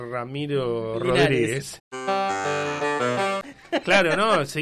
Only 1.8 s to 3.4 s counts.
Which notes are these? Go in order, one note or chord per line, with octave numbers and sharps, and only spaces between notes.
C3
G3
G2
D3
F2
D3
B2
G3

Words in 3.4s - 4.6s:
Rodríguez. Claro, no, se